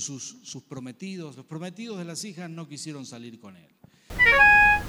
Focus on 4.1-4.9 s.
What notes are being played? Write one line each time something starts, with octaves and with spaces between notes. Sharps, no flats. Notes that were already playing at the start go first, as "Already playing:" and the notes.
B5
A#4
C#5
G#5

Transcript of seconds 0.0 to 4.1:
sus, sus prometidos. Los prometidos de las hijas no quisieron salir con él.